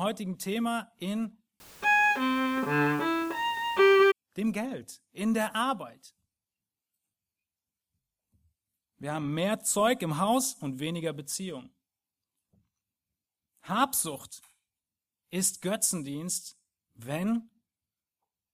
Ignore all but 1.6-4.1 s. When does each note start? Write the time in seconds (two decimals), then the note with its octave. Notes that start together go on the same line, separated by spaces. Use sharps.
1.84 G#5
2.19 C4
2.67 D3
3.03 E4
3.34 A#5
3.77 G4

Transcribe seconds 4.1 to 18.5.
dem Geld, in der Arbeit. Wir haben mehr Zeug im Haus und weniger Beziehung. Habsucht ist Götzendienst, wenn